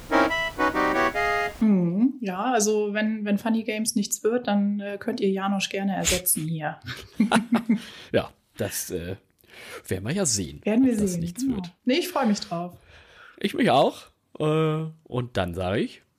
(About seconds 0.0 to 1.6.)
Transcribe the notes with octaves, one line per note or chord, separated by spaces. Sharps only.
C4 C#4 D#4 E4 A#4
E5 B5
C#4 D#4 F#4 B4
G3 C4 D#4 F#4 G4
B3 E4 F#4 G4 C#5
G#4 D#5 F5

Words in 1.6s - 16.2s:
Mhm. Ja, also wenn, wenn Funny Games nichts wird, dann äh, könnt ihr Janosch gerne ersetzen hier. Ja, das äh, werden wir ja sehen. Werden wir sehen. nichts Genau. wird. Nee, ich freue mich drauf. Ich mich auch. Äh, und dann sage ich,